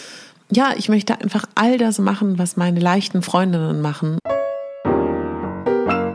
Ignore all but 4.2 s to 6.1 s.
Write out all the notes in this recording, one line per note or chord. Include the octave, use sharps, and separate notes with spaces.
C#5 E5
E2 D#3 F3 G3 A#3 C#4
F#1
B3 G4 A#4
F#1 A#3 F5 E6 E7